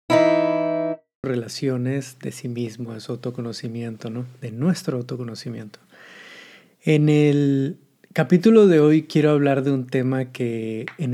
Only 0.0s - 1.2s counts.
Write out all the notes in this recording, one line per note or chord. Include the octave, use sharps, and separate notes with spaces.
E3 D#4 E4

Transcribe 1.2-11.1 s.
relaciones de sí mismo, de su autoconocimiento, ¿no? De nuestro autoconocimiento. En el capítulo de hoy quiero hablar de un tema que en